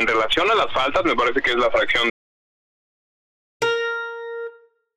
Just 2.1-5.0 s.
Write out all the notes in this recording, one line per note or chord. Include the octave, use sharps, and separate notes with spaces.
A#4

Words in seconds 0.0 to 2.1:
en relación a las faltas, me parece que es la fracción